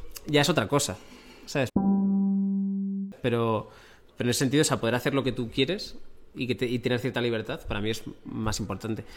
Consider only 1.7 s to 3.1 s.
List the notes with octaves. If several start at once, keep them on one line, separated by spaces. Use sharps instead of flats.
G3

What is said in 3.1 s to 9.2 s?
Pero, pero en ese sentido, o sea, poder hacer lo que tú quieres y, que te- y tener cierta libertad, para mí es más importante.